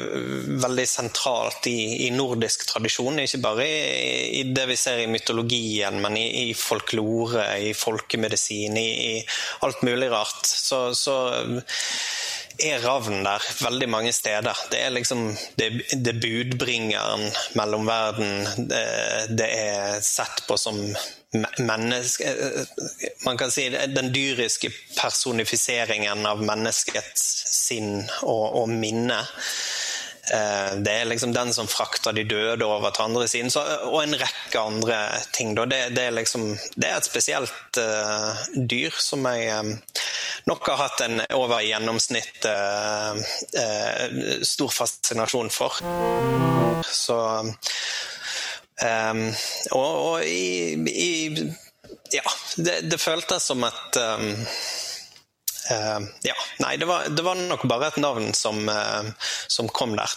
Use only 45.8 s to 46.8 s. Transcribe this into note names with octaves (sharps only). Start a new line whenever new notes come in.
F3
A#3
C3
E3
A#2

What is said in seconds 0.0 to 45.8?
veldig sentralt i, i, nordisk tradisjon. Ikke bare i, i, det vi ser i mytologien, men i, i folklore, i folkemedisin, i, alt mulig rart. Så, så er ravnen der veldig mange steder. Det er liksom det, det budbringeren mellom verden. Det, det, er sett på som menneske Man kan si den dyriske personifiseringen av menneskets sinn og, og minne. Eh, det er liksom den som frakter de døde over til andre siden, så, og en rekke andre ting. Det, det, er liksom, det, er et spesielt uh, dyr som jeg nok har hatt en over gjennomsnitt eh, eh, stor fascinasjon for.